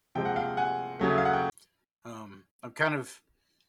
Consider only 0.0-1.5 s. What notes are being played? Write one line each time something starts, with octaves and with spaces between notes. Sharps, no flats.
C3 F3 G#3 G5
F#5
F5 G5
F#5 G#5
F#2 C#3 F#3 A3
E5
F5
F#5
G5